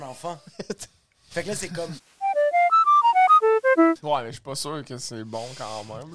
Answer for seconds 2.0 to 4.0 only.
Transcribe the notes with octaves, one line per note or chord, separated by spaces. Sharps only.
G5
D5
F5
E6
D6
A#5
F#5
D#6
A4
C5
E4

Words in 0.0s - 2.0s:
enfant. Fait que là, c'est comme.